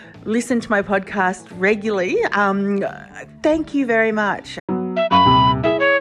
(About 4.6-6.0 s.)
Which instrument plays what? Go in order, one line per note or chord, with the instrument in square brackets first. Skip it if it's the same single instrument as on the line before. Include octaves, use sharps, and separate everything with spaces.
[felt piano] F#3 B3
[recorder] E5
[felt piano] F#2 F5 C#6 [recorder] B5
[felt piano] D#1 C3
[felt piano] E4 G#4 [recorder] E5
[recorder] C#5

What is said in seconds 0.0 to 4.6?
listen to my podcast regularly, um, thank you very much.